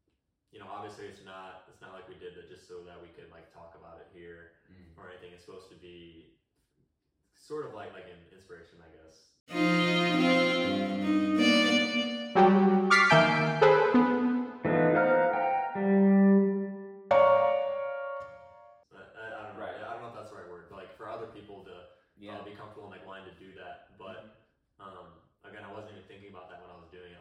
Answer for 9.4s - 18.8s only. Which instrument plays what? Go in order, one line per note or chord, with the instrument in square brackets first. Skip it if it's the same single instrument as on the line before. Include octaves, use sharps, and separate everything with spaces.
[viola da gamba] F3 D#4 F4
C4 F4
G2
D#4
A#3 B3 D5
[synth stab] F#3 G3 F#4 G4
C#6 D6 F6 A6 B6 C7
D#3 A#3 E5 G#5 G6 D7
G#4 A4 B4 C5
B3
[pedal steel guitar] E3 A3 B3 D#4 F4
C5 F5 F#5 A#5 F6
G5 A#5
G3
[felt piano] C#5 D5 F5 A#5 C#6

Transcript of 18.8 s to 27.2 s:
I, I, I don't know. Right. I don't know if that's the right word, but like for other people to yeah uh, be comfortable and like wanting to do that. But um, again, I wasn't even thinking about that when I was doing it.